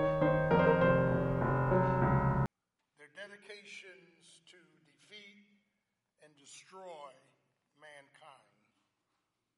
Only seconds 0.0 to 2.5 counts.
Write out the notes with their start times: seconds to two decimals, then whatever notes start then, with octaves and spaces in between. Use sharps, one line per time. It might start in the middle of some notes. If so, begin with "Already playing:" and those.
Already playing: D#3 C#5
0.21 D#3 C5
0.51 F2 A#4
0.59 C5
0.66 A#4
0.81 F1 C5
1.11 F1
1.41 F1
1.71 F#3
2.02 C#2